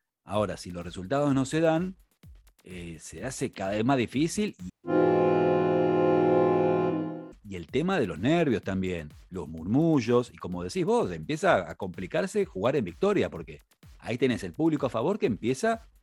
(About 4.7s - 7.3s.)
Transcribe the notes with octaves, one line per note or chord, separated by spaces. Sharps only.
G#2 B2 E3 C4 F4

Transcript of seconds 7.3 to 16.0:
y, el tema de los nervios también, los murmullos y como decís vos, empieza a complicarse jugar en victoria porque ahí tenés el público a favor que empieza